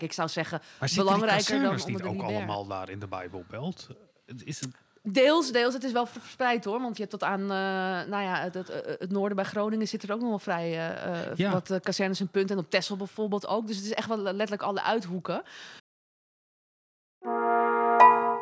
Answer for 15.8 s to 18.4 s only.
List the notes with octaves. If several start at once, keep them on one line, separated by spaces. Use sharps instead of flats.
A#3 F4 G#4
F5 A5 B5